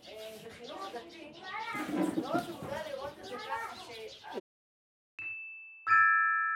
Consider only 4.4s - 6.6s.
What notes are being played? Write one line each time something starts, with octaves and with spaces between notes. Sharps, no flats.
E7
E6 G#6 A6 D7 D#7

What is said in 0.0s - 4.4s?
בחינוך דתי, מודע לראות את זה ככה.